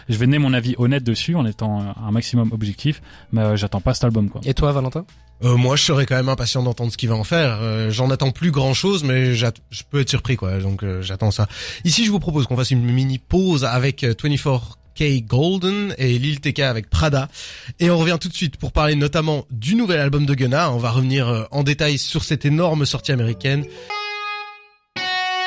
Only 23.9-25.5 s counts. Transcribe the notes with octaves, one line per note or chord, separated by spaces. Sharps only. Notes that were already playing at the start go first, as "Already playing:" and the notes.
Already playing: G#4
F#4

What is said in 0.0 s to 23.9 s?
Je vais donner mon avis honnête dessus, en étant un maximum objectif, mais euh, j'attends pas cet album, quoi. Et toi, Valentin? Euh, moi je serais quand même impatient d'entendre ce qu'il va en faire. Euh, J'en attends plus grand chose mais je peux être surpris quoi. Donc euh, j'attends ça. Ici je vous propose qu'on fasse une mini pause avec euh, 24K Golden et Lil TK avec Prada. Et on revient tout de suite pour parler notamment du nouvel album de Gunna. On va revenir euh, en détail sur cette énorme sortie américaine